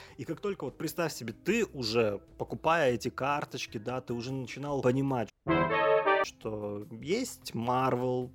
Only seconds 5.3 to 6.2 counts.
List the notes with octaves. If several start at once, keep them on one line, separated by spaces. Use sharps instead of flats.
G1 E2 E4 C5
A4 C#5 D#5
D#4 G4 D5